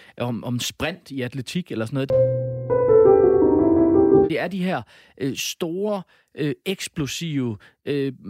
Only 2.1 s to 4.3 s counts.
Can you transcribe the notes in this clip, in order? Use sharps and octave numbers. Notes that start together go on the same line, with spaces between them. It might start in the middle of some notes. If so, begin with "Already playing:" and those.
Already playing: B2 C5
B4
A4
G4
F#4
D#4
E4
E4
G4
D#3 A3 G4